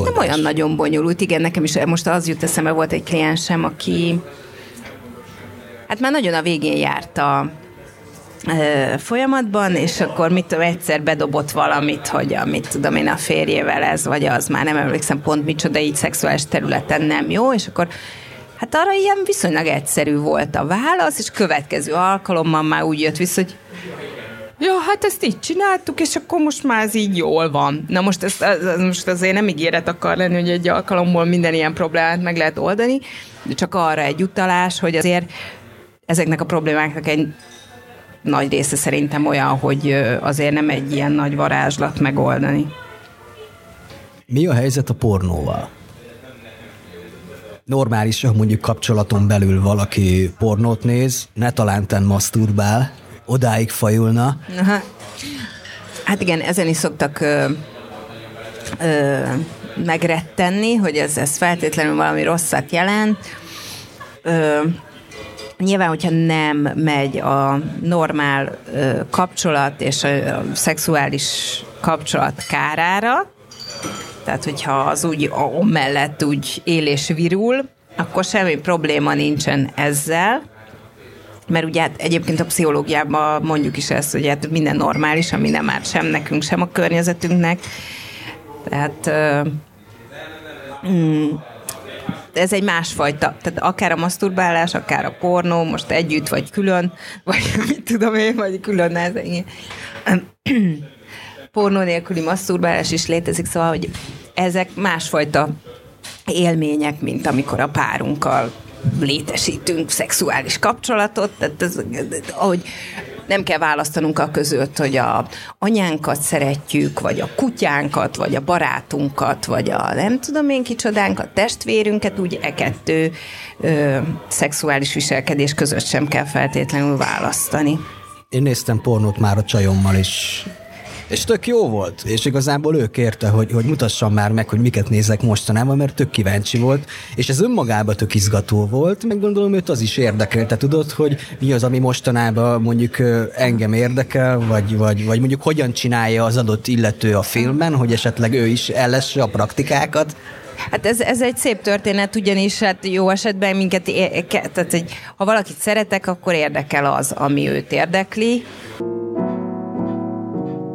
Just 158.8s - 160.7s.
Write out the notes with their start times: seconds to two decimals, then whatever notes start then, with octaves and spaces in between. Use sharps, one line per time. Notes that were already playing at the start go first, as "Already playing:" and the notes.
Already playing: A2 F3 A#3
159.15 A2 F#3 B3 E4
159.74 A2 F#3 B3
160.34 C3 D#3 F#3